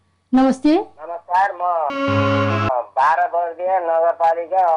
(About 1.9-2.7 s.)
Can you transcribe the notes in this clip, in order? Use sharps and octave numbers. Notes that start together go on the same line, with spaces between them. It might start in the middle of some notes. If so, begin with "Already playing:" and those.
Already playing: C#4
G#2
E4